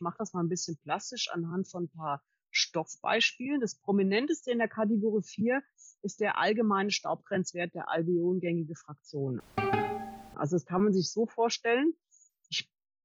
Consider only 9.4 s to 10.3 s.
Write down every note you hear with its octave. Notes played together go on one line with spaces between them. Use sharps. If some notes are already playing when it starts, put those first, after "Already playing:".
G4
G#4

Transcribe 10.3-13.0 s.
Also das kann man sich so vorstellen. Ich